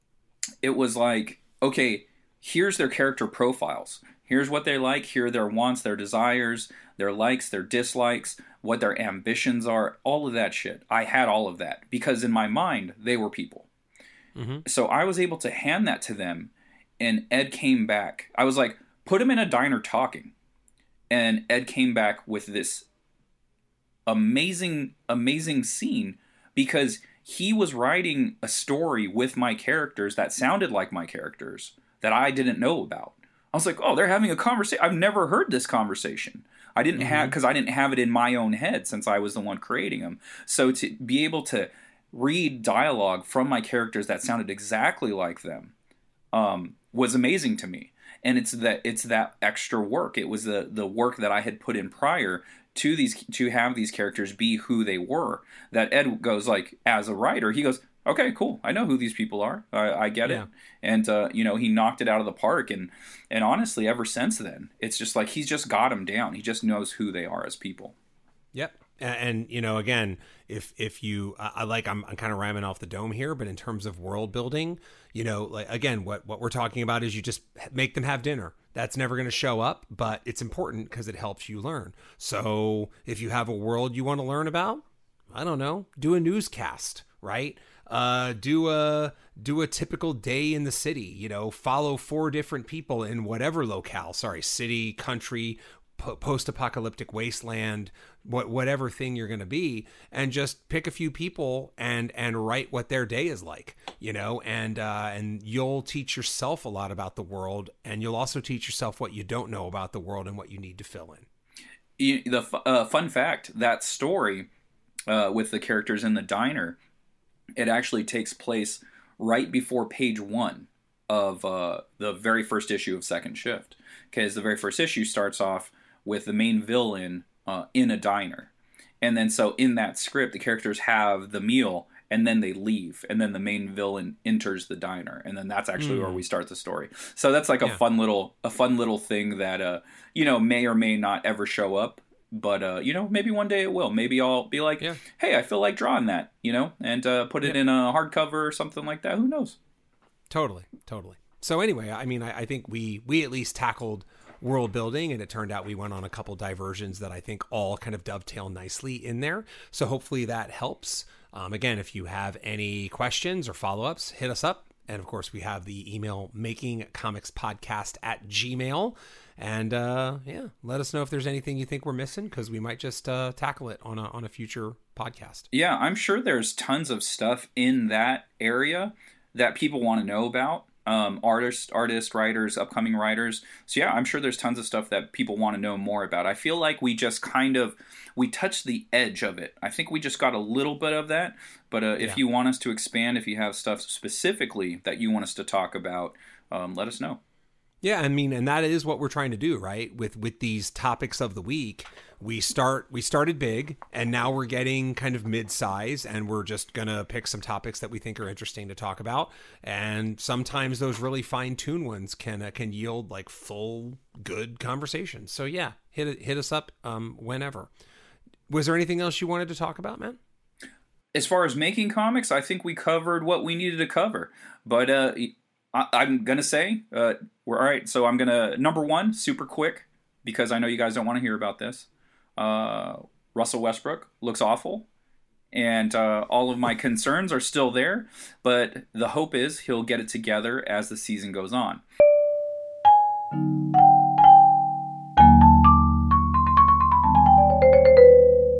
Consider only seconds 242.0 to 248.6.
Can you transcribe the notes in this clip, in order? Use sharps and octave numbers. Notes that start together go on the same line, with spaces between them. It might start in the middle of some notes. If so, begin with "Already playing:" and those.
Already playing: D5
G#5
D3 F#3 B3 D#4
F#5
G5
G#5
G5
D#2 D3 F#3 A#3 G#5
A5
D6
C#6
C6
C6
C#6
C#6
C6
B5
D#2 D#3 G3 B3 A5
G#5
G5
D5
C#5
C5
C#5
C5
B4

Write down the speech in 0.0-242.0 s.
it was like okay, here's their character profiles. Here's what they like. Here are their wants, their desires their likes, their dislikes, what their ambitions are, all of that shit. I had all of that because in my mind, they were people. Mm-hmm. So I was able to hand that to them, and Ed came back. I was like, put him in a diner talking. And Ed came back with this amazing, amazing scene because he was writing a story with my characters that sounded like my characters that I didn't know about. I was like, oh, they're having a conversation. I've never heard this conversation. I didn't mm-hmm. have because I didn't have it in my own head since I was the one creating them. So to be able to read dialogue from my characters that sounded exactly like them um, was amazing to me. And it's that it's that extra work. It was the the work that I had put in prior to these to have these characters be who they were. That Ed goes like as a writer, he goes, okay, cool. I know who these people are. I, I get yeah. it. And uh, you know, he knocked it out of the park. And and honestly, ever since then, it's just like he's just got them down. He just knows who they are as people. Yep. And, and you know, again, if if you, I, I like, I'm, I'm kind of ramming off the dome here, but in terms of world building, you know, like again, what what we're talking about is you just make them have dinner. That's never going to show up, but it's important because it helps you learn. So if you have a world you want to learn about, I don't know, do a newscast, right? Uh, do a do a typical day in the city. You know, follow four different people in whatever locale. Sorry, city, country, po- post-apocalyptic wasteland, what whatever thing you're going to be, and just pick a few people and and write what their day is like. You know, and uh, and you'll teach yourself a lot about the world, and you'll also teach yourself what you don't know about the world and what you need to fill in. The uh, fun fact that story uh, with the characters in the diner it actually takes place right before page one of uh, the very first issue of Second Shift. Because the very first issue starts off with the main villain uh, in a diner. And then, so in that script, the characters have the meal and then they leave and then the main villain enters the diner and then that's actually mm. where hmm. we start the story so that's like a yeah. fun little a fun little thing that uh you know may or may not ever show up but uh, you know, maybe one day it will. Maybe I'll be like, yeah. "Hey, I feel like drawing that," you know, and uh, put it yeah. in a hardcover or something like that. Who knows? Totally, totally. So anyway, I mean, I, I, think we we at least tackled world building, and it turned out we went on a couple diversions that I think all kind of dovetail nicely in there. So hopefully that helps. Um, again, if you have any questions or follow ups, hit us up. And of course, we have the email making comics podcast at gmail. And uh, yeah, let us know if there's anything you think we're missing because we might just uh, tackle it on a, on a future podcast. Yeah, I'm sure there's tons of stuff in that area that people want to know about. Um, artists, artists, writers, upcoming writers. So yeah, I'm sure there's tons of stuff that people want to know more about. I feel like we just kind of we touched the edge of it. I think we just got a little bit of that. But uh, if yeah. you want us to expand, if you have stuff specifically that you want us to talk about, um, let us know. Yeah, I mean, and that is what we're trying to do, right? With with these topics of the week, we start we started big, and now we're getting kind of mid size, and we're just gonna pick some topics that we think are interesting to talk about. And sometimes those really fine tuned ones can uh, can yield like full good conversations. So yeah, hit hit us up um, whenever. Was there anything else you wanted to talk about, man? As far as making comics, I think we covered what we needed to cover. But uh, I, am gonna say uh, we're all right. So I'm gonna number one, super quick, because I know you guys don't want to hear about this. Uh, Russell Westbrook looks awful, and uh, all of my concerns are still there. But the hope is he'll get it together as the season goes on.